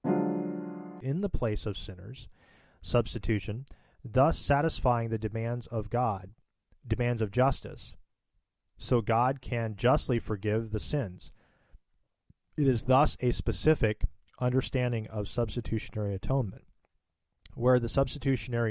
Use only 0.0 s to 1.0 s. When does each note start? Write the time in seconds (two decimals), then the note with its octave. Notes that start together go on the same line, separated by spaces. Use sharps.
0.04 D3 F3 F#3 G#3 D4 F4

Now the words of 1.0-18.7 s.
in the place of sinners, substitution, thus satisfying the demands of God, demands of justice, so God can justly forgive the sins. It is thus a specific understanding of substitutionary atonement, where the substitutionary